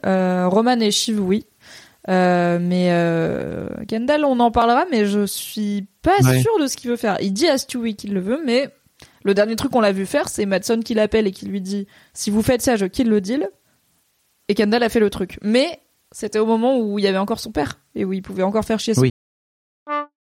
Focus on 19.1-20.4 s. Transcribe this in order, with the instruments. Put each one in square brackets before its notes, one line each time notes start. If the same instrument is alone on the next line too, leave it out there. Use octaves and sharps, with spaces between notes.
[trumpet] D4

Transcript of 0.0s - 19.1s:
Euh, Roman et Shiv, oui. Euh, mais euh, Kendall, on en parlera, mais je suis pas Ouais. sûr de ce qu'il veut faire. Il dit à Stewie qu'il le veut, mais le dernier truc qu'on l'a vu faire, c'est Madson qui l'appelle et qui lui dit si vous faites ça, je kill le deal. Et Kendall a fait le truc. Mais c'était au moment où il y avait encore son père et où il pouvait encore faire chier son Oui.